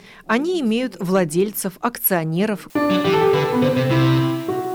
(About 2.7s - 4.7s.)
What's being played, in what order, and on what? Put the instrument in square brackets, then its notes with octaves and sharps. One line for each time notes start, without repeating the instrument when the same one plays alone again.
[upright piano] D4
[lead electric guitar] F#3
[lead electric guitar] E3 [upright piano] G4
[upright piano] A4
G4
[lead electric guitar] D3 [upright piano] B4
[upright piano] A4
B3
[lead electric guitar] D3 [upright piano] C4
[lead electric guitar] C3
[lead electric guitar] C3 [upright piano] E4
[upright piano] F#4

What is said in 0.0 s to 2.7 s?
они имеют владельцев, акционеров,